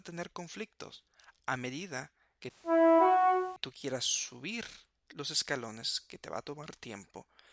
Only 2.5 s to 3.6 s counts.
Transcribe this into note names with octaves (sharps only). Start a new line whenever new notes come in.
E4
F#4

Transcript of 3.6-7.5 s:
tú quieras subir los escalones, que te va a tomar tiempo,